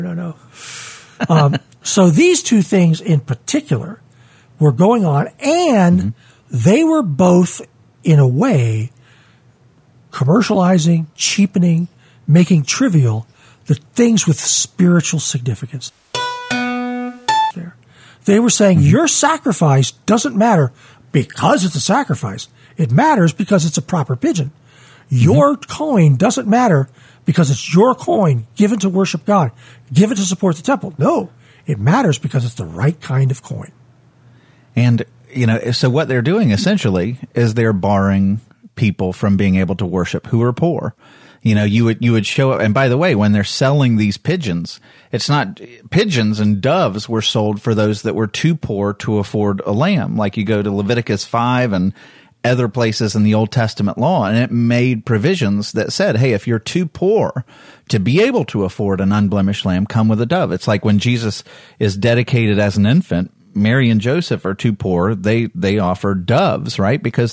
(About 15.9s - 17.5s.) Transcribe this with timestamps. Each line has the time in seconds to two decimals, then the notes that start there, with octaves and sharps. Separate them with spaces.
16.15 B4
16.51 B3
17.29 A5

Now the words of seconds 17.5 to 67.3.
there. They were saying mm-hmm. your sacrifice doesn't matter because it's a sacrifice. It matters because it's a proper pigeon. Mm-hmm. Your coin doesn't matter because it's your coin given to worship God, given to support the temple. No, it matters because it's the right kind of coin. And, you know, so what they're doing essentially is they're barring people from being able to worship who are poor. You know, you would you would show up. And by the way, when they're selling these pigeons, it's not pigeons and doves were sold for those that were too poor to afford a lamb. Like you go to Leviticus five and other places in the Old Testament law, and it made provisions that said, "Hey, if you're too poor to be able to afford an unblemished lamb, come with a dove." It's like when Jesus is dedicated as an infant. Mary and Joseph are too poor. They they offer doves, right? Because